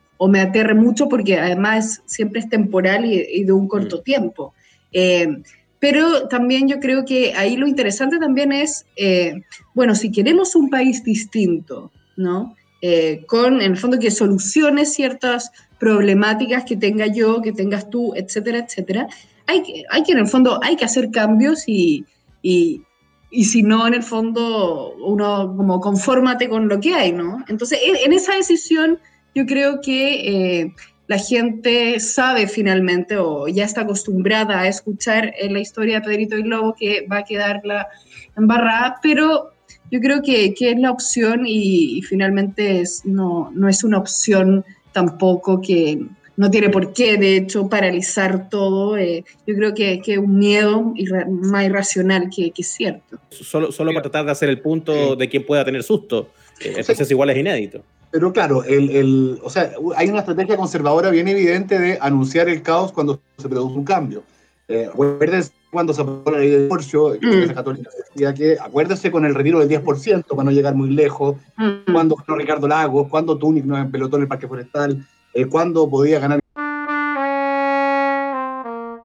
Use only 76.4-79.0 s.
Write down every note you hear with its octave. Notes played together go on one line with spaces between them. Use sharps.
D4
D4
C#4
C4
A#3